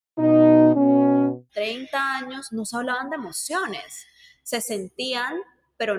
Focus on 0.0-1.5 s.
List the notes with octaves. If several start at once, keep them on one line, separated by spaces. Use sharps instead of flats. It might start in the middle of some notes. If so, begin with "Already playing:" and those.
B2 D#4
B2 C#4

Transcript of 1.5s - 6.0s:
30 años, no se hablaban de emociones, se sentían, pero